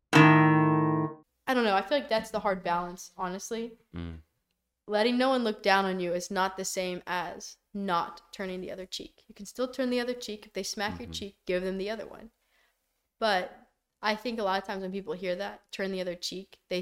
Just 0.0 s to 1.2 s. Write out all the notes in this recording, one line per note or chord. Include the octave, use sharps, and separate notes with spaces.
A2 D#3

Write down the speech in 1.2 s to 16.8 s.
I don't know, I feel like that's the hard balance, honestly. mm, letting no one look down on you is not the same as not turning the other cheek. You can still turn the other cheek. If they smack your Mhm. cheek, give them the other one. But I think a lot of times when people hear that, turn the other cheek, they